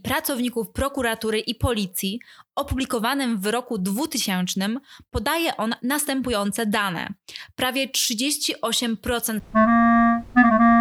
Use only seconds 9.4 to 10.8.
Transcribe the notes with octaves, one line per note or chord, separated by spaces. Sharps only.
A3
A#3
B3
A#3
A3
A#3